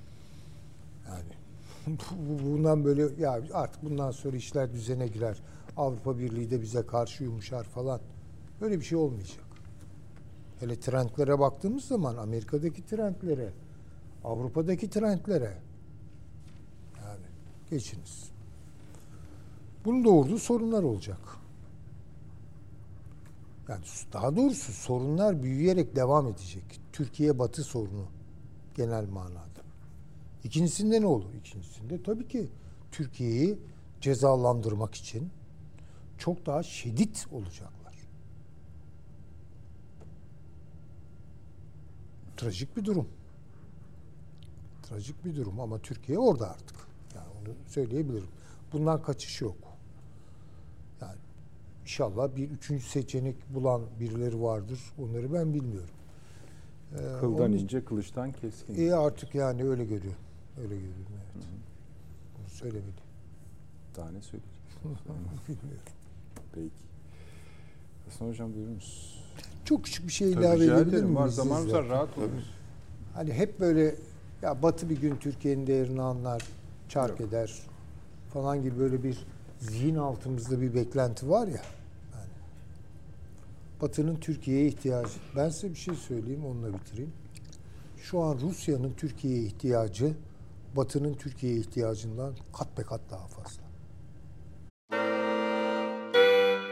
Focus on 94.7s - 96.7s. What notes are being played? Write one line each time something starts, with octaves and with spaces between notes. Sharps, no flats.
A2 C4 A#4 C5 D5
G2 G3 B4